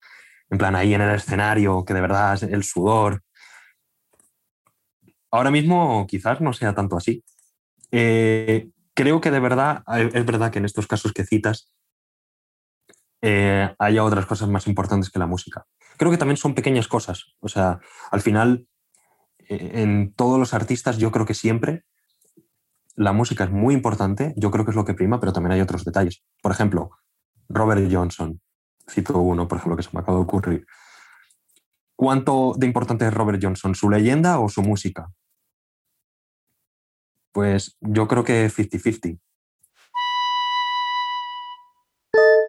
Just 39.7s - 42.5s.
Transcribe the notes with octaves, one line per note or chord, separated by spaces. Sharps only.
B5
A4 D#5 A6